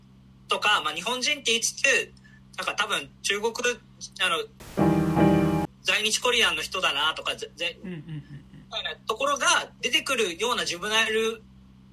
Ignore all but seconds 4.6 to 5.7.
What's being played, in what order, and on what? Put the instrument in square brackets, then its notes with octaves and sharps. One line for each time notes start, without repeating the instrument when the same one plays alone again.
[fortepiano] E2 D#3 G3
E2 D#3 G3